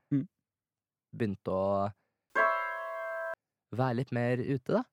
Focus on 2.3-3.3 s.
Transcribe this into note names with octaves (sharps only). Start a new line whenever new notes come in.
C5 C#5 E5 B5